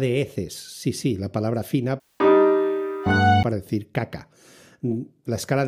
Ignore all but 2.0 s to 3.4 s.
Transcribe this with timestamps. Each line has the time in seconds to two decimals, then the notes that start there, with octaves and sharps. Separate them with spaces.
2.20 G3 D4 D#4
3.06 G2 A3 F#5 F#6